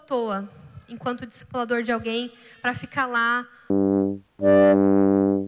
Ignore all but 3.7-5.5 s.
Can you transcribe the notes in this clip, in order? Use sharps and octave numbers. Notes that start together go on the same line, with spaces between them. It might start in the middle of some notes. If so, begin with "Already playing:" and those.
Already playing: G2
G2 D5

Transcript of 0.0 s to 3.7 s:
toa, enquanto discipulador de alguém, para ficar lá,